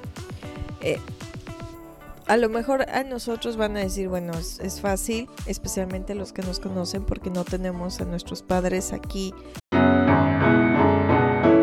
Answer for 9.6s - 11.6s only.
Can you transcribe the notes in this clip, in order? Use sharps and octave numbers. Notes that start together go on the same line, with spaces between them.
F#2 C#3 F#3 B3
G#1 F#2 C#3
C#2 B2 G#3 B3 E4
F#2 D3 G#3 D4
C#2 B2 G#3 B3 D4
E3 A3 C#4 E4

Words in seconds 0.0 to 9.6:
Eh, a lo mejor a nosotros van a decir, bueno, es, es fácil, especialmente los que nos conocen, porque no tenemos a nuestros padres aquí